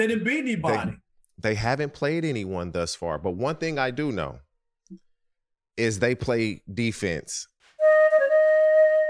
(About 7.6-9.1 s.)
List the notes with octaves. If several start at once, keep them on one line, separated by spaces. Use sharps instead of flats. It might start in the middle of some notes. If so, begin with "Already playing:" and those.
D#5
D#5
C#5
D#5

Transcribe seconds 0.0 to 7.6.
they didn't beat anybody. They, they haven't played anyone thus far. But one thing I do know is they play defense